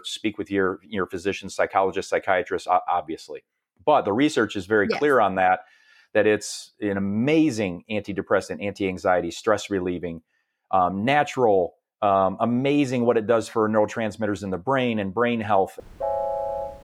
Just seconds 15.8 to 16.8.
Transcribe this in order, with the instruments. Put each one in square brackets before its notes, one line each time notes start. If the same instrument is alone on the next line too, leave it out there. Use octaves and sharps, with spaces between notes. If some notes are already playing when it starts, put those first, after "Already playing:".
[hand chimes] C5 C#5 E5 G#5